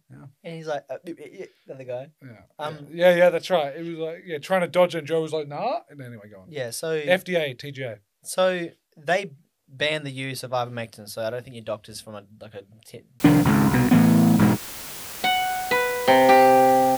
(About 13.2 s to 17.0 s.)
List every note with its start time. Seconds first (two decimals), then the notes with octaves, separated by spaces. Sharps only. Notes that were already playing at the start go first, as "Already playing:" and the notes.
13.24 C2 D#3 F3 D4
13.44 G#1 C#2 G#2
13.70 C2 B2
13.91 A2 E3 B3
14.38 E1 G#2 B2 G#3
15.24 F#5
15.71 B4
16.08 C3
16.29 G4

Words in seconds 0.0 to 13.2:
Yeah. And he's like, uh, the other guy. yeah, Um, yeah, yeah, that's right. It was like, yeah, trying to dodge, it, and Joe was like, nah. And anyway, go on. Yeah. So, FDA, TGA. so they ban the use of ivermectin. So I don't think your doctors from a like a t-